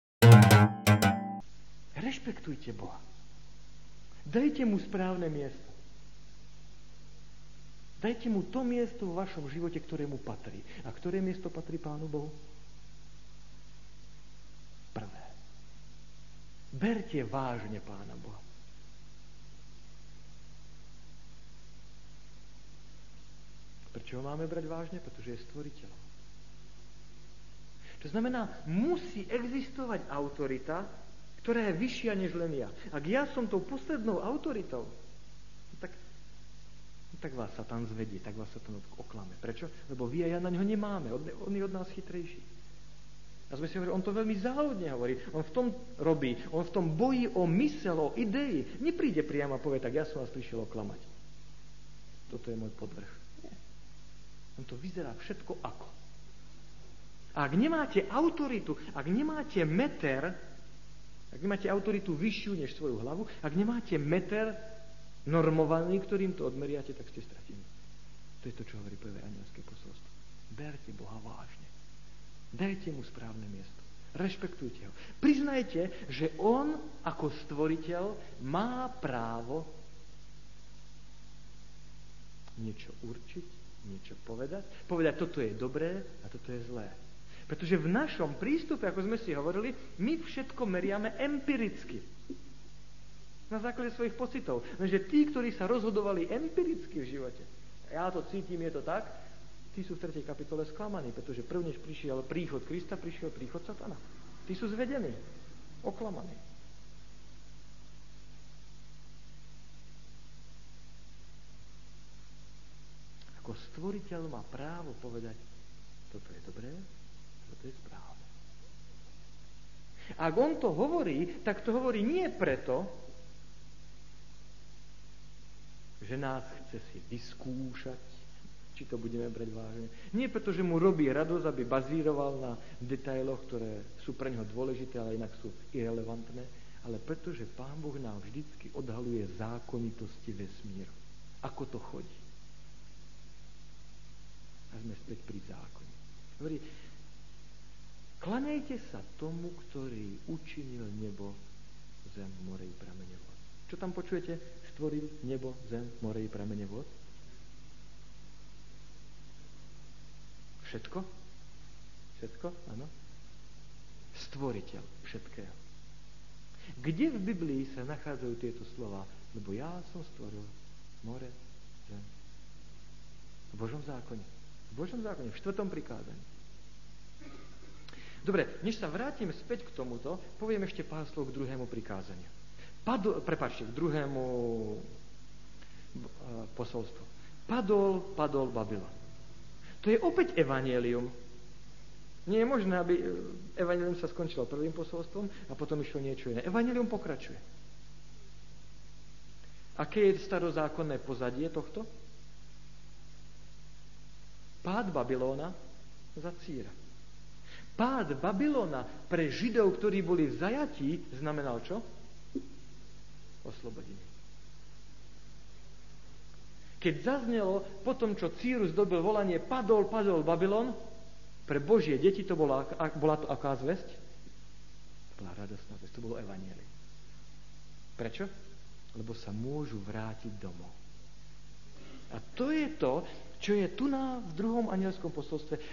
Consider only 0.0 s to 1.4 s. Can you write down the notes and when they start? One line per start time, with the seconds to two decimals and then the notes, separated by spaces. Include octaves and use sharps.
0.22 A#2
0.32 G#2
0.42 G2
0.51 G#2
0.87 G#2
1.02 G2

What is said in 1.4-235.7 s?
rešpektujte Boha. Dajte mu správne miesto. Dajte mu to miesto v vašom živote, ktoré mu patrí. A ktoré miesto patrí Pánu Bohu? Prvé. Berte vážne Pána Boha. Prečo ho máme brať vážne? Pretože je stvoriteľom. To znamená, musí existovať autorita, ktorá je vyššia než len ja. Ak ja som tou poslednou autoritou, tak, tak vás sa tam zvedie, tak vás sa tam oklame. Prečo? Lebo vy a ja na ňo nemáme. On je od nás chytrejší. A sme si hovorili, on to veľmi záhodne hovorí. On v tom robí, on v tom bojí o mysel, o idei. Nepríde priamo a povie, tak ja som vás prišiel oklamať. Toto je môj podvrh. Nie. On to vyzerá všetko ako. Ak nemáte autoritu, ak nemáte meter, ak nemáte autoritu vyššiu než svoju hlavu, ak nemáte meter normovaný, ktorým to odmeriate, tak ste stratení. To je to, čo hovorí prvé anielské posolstvo. Berte Boha vážne. Dajte mu správne miesto. Rešpektujte ho. Priznajte, že on ako stvoriteľ má právo niečo určiť, niečo povedať. Povedať, toto je dobré a toto je zlé. Pretože v našom prístupe, ako sme si hovorili, my všetko meriame empiricky. Na základe svojich pocitov. Lenže tí, ktorí sa rozhodovali empiricky v živote, ja to cítim, je to tak, tí sú v 3. kapitole sklamaní, pretože prvnež prišiel príchod Krista, prišiel príchod Satana. Tí sú zvedení, oklamaní. Ako stvoriteľ má právo povedať, toto je dobré, to je správne. Ak on to hovorí, tak to hovorí nie preto, že nás chce si vyskúšať, či to budeme brať vážne. Nie preto, že mu robí radosť, aby bazíroval na detailoch, ktoré sú pre neho dôležité, ale inak sú irrelevantné, ale preto, že Pán Boh nám vždycky odhaluje zákonitosti vesmíru. Ako to chodí. A sme späť pri zákone. Hovorí, Klanejte sa tomu, ktorý učinil nebo, zem, more i pramene vod. Čo tam počujete? Stvoril nebo, zem, more i pramene vod? Všetko? Všetko? Áno. Stvoriteľ všetkého. Kde v Biblii sa nachádzajú tieto slova? Lebo ja som stvoril more, zem. V Božom zákone. V Božom zákone, v štvrtom prikázaní. Dobre, než sa vrátim späť k tomuto, poviem ešte pár slov k druhému prikázaniu. Padol, prepačte, k druhému e, posolstvu. Padol, padol Babylon. To je opäť evanielium. Nie je možné, aby e, evanielium sa skončilo prvým posolstvom a potom išlo niečo iné. Evanielium pokračuje. Aké je starozákonné pozadie tohto? Pád Babylóna za Círa. Pád Babylona pre Židov, ktorí boli v zajatí, znamenal čo? Oslobodenie. Keď zaznelo po tom, čo Círus dobil volanie padol, padol Babylon, pre Božie deti to bola, bola to aká zväzť? Bola radostná zväzť, to bolo evanieli. Prečo? Lebo sa môžu vrátiť domov. A to je to, čo je tu na v druhom anielskom posolstve.